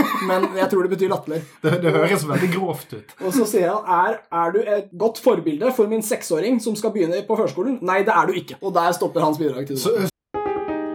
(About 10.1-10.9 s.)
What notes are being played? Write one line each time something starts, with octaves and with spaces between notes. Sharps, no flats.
G#4
G4
G4
D#4